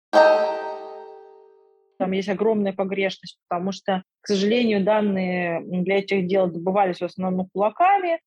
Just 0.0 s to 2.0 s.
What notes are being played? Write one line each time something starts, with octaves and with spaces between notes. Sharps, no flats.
G4 A4 D#5 G5 A#5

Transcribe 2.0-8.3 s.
там есть огромная погрешность, потому что к сожалению, данные для этих дел добывались в основном кулаками.